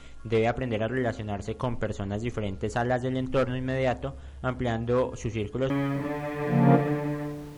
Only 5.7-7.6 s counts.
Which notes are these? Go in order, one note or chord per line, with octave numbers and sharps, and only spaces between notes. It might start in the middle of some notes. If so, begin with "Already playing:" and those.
Already playing: C#3
D3
C#3 F3 A#3